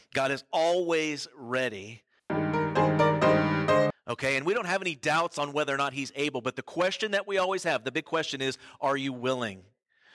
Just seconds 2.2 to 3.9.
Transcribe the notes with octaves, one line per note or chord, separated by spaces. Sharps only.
G2 D#3 G#3
A#4
G2 D#3 G#3 G#4 C5
A#4 D5
G2 D#3 G#3 C5 D#5
D3 G#3 C5 D#5